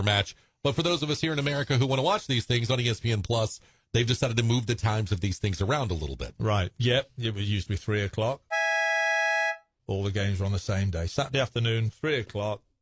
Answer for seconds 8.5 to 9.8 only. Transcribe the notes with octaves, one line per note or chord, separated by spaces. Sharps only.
E5 G#5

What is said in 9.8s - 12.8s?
All the games were on the same day. Saturday afternoon, three o'clock.